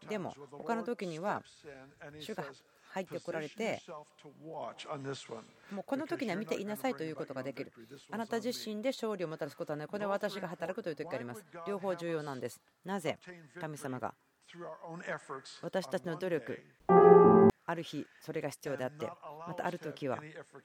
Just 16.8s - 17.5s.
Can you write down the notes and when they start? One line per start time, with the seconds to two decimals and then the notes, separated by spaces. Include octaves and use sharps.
16.89 F3 G4
16.97 G#4
17.04 G4
17.24 A2